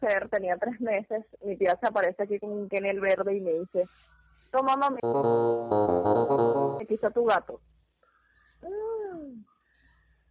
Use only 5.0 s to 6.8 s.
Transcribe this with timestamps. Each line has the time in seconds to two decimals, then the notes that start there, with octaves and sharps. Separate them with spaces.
5.03 A#2
5.13 C#3
5.23 A#2
5.71 G#2
5.87 F2
6.05 G#2
6.15 A#2
6.29 C#3
6.38 A#2
6.54 C#3